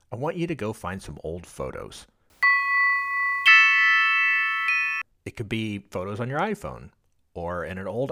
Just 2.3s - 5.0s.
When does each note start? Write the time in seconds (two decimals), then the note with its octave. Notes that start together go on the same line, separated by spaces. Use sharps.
2.43 C#6 B6
3.46 E6 A6 B6 C#7 E7 G7
4.68 D#7